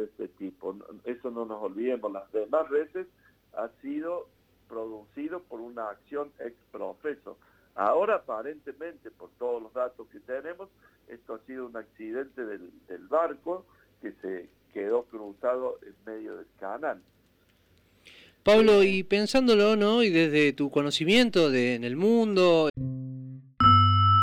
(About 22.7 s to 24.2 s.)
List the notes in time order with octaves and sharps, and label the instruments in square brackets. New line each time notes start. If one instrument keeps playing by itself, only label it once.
[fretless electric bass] C3
[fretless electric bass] G2 B3 [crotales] E6